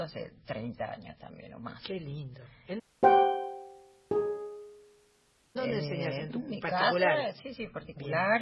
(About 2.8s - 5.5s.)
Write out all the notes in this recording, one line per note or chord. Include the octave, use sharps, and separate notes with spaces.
G4 C5 F#5 G5
G#4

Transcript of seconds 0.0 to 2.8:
hace 30 años también o más. Qué lindo. ¿En